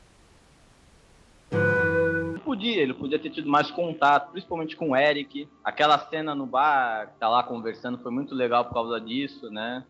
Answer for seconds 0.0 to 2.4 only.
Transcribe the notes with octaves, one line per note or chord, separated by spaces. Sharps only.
G#2 D3 F3 B4
F#2 E3